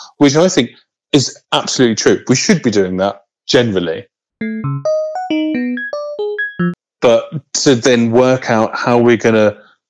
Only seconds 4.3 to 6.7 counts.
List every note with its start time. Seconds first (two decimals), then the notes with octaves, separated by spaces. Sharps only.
4.41 A3
4.64 C#3
4.85 D#5
5.15 F#5
5.30 D#4
5.54 B3
5.77 G#6
5.93 D5
6.19 G#4
6.39 G#6
6.59 F3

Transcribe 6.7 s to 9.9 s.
but to then work out how we're going to